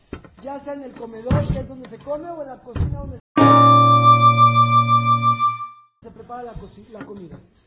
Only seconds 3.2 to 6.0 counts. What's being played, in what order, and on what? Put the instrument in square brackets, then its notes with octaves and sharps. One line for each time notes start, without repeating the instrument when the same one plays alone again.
[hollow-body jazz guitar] A#2 C#4 D#4 [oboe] D6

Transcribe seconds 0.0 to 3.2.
ya sea en el comedor, que es donde se come, o en la cocina donde